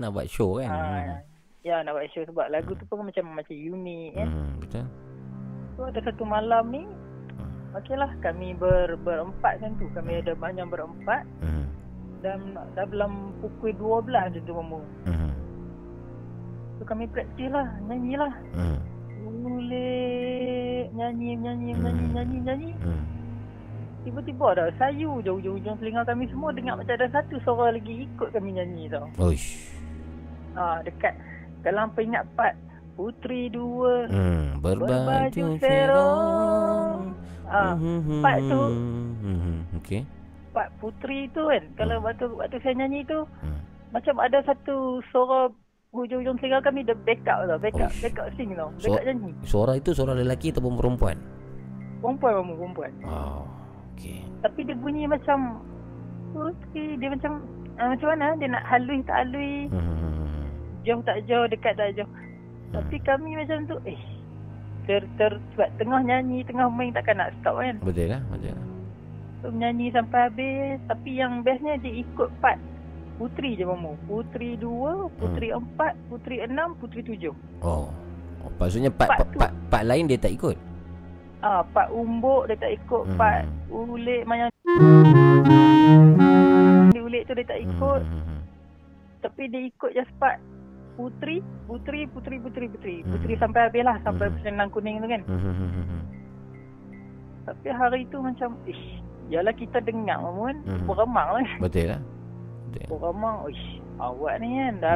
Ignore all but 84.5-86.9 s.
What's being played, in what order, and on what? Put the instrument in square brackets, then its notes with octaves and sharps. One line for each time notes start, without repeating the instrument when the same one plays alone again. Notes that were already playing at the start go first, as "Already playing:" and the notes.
[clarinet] F4
[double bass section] D#3 [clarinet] F#4
[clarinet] D#4
[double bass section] C#3 [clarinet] F4
[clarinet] C#4
[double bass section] C#3 [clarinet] D#4
[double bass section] D#3
[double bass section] F#3 [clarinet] C#4